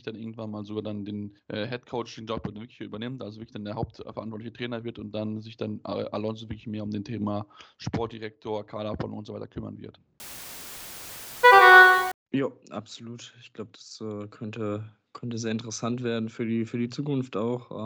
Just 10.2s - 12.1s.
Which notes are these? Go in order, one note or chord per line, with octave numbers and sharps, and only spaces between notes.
B4
G4
F#4